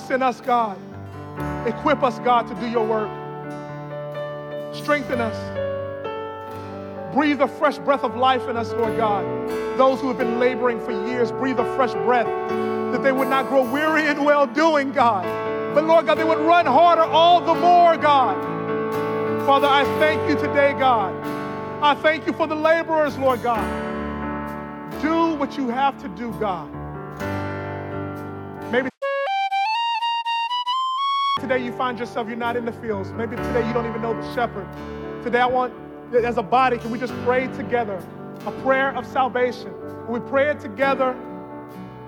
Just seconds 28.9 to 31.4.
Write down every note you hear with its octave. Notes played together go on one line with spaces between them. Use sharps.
C#5
G5
G5
A5
A#5
A5
A#5
A#5
B5
B5
C6
C#6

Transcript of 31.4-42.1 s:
today you find yourself, you're not in the fields. Maybe today you don't even know the shepherd. Today I want, as a body, can we just pray together a prayer of salvation? we pray it together